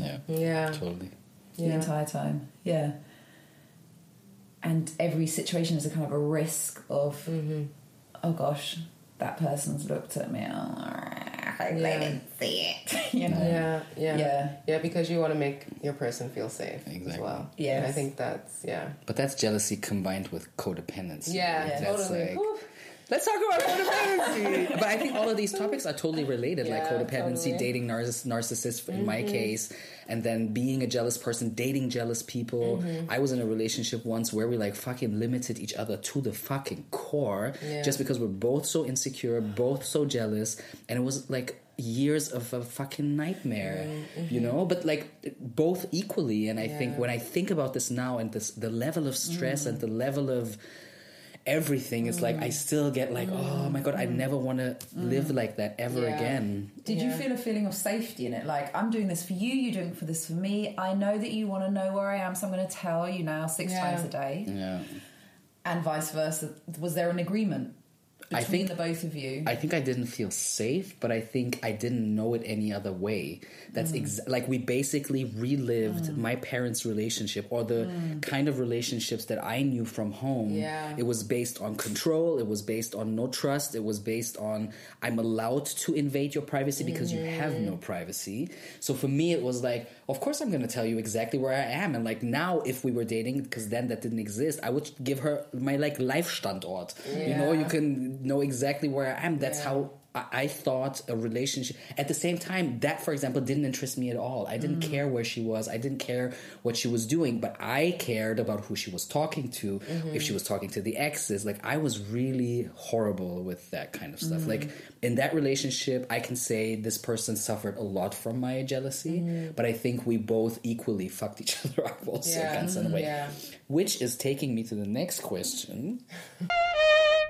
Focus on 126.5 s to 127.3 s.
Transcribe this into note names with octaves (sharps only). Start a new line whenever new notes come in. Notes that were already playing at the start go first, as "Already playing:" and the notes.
Already playing: F5
D#5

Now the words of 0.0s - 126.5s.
Ja. Yeah. Totally. The Yeah. entire time. Yeah. And every situation is a kind of a risk of, mm-hmm. oh gosh, that person's looked at me. Oh, they Yeah. didn't see it. you know? Yeah, yeah, Yeah. yeah. Because you want to make your person feel safe as well. Yeah, I think that's yeah, But that's jealousy combined with codependency. yeah, right? That's totally. like- Whew. Let's talk about codependency. but I think all of these topics are totally related, like codependency, totally. dating narciss- narcissists in my mm-hmm. case, and then being a jealous person, dating jealous people. Mm-hmm. I was in a relationship once where we like fucking limited each other to the fucking core, Yeah. just because we're both so insecure, both so jealous, and it was like years of a fucking nightmare, you mm-hmm. know. But like both equally, and I think when I think about this now and this the level of stress and the level of everything is like I mm. still get like oh mm. my god I never want to mm. live like that ever Yeah. again Did you feel a feeling of safety in it? Like, I'm doing this for you, you're doing for this for me. I know that you want to know where I am, so I'm going to tell you now six Yeah. times a day. yeah And vice versa. Was there an agreement I think- the both of you? I think I didn't feel safe but I think I didn't know it any other way. That's mm. ex- like we basically relived mm. my parents relationship or the mm. kind of relationships that I knew from home. Yeah. it was based on control. It was based on no trust. It was based on I'm allowed to invade your privacy because you have no mm-hmm. privacy. So for me it was like of course I'm going to tell you exactly where I am. And like now if we were dating because then that didn't exist I would give her my like life standort. You know you can know exactly where I am. That's Yeah. how I, thought a relationship at the same time that for example didn't interest me at all. I didn't mm. care where she was. I didn't care what she was doing but I cared about who she was talking to if mm-hmm. she was talking to the exes. Like I was really horrible with that kind of stuff. Like mm. in that relationship I can say this person suffered a lot from my jealousy mm-hmm. but I think we both equally fucked each other up also Yeah. in a mm-hmm. way. Yeah. Which is taking me to the next question